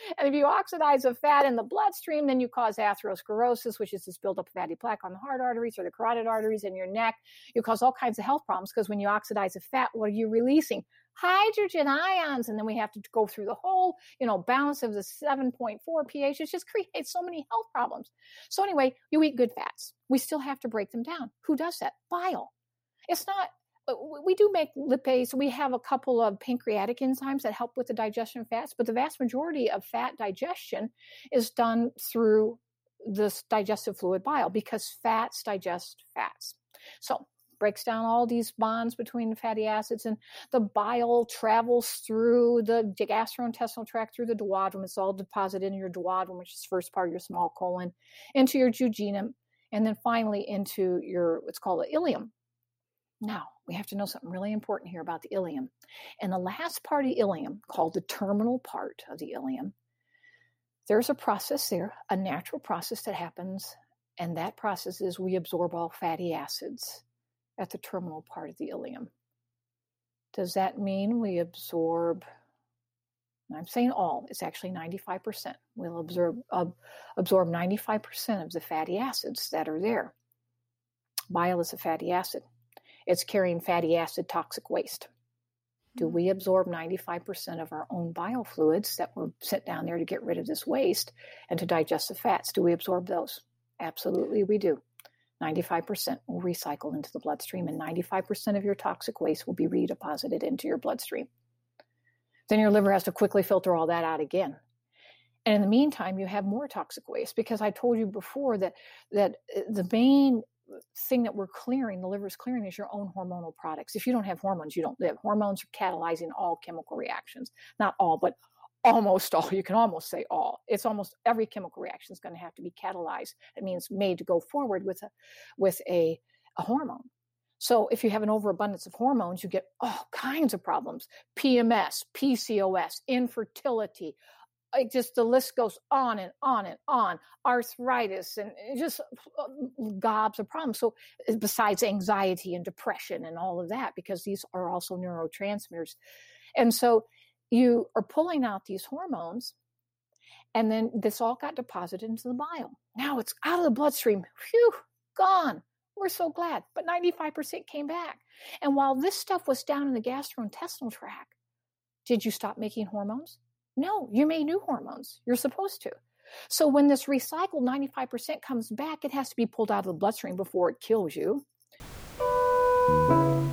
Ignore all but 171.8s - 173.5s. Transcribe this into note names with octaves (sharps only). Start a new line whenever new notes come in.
B4 D5
D#2
C#3 B3 E4